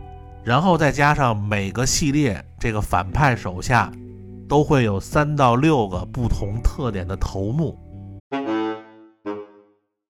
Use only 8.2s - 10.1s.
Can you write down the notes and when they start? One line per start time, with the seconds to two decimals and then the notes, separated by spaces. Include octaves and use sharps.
8.31 C#3
8.46 A2
9.26 G#2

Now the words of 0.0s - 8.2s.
然后再加上每个系列这个反派手下都会有三到六个不同特点的头目。